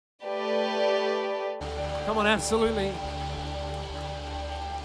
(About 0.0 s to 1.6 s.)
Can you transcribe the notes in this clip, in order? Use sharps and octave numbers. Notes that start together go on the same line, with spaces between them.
A3 G4 B4 D5